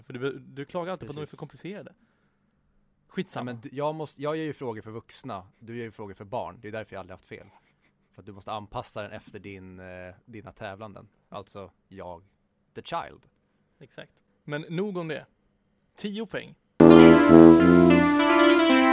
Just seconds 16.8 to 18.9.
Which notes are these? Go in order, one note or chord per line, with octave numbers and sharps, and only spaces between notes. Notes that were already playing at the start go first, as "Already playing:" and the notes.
Already playing: E2 D4
F4
E4
E2
F2 F4
D4
E4
F4
E4
F4
E4
C4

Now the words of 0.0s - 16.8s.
För du, du klagar alltid på att de är Precis. för komplicerade. Ja, Skitsamma. men du, jag, måste, jag gör ju frågor för vuxna, du gör ju frågor för barn. Det är därför jag aldrig haft fel. För att du måste anpassa den efter din, eh, dina tävlanden. Alltså jag, the child. Exakt. Men nog om det. 10 poäng.